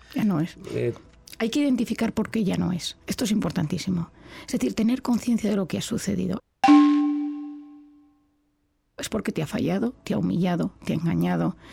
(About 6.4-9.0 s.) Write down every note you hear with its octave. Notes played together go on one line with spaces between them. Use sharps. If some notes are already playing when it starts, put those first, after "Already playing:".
D4 G5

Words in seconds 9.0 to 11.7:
Es porque te ha fallado, te ha humillado, te ha engañado.